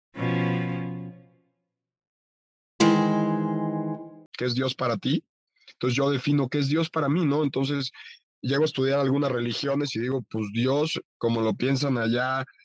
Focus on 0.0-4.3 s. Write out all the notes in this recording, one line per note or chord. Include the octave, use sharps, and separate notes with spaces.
B2 F3 C#4
D#3 E3 G#3 C5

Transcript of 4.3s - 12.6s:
¿Qué es Dios para ti? Entonces yo defino qué es Dios para mí, ¿no? Entonces llego a estudiar algunas religiones y digo, pues Dios, como lo piensan allá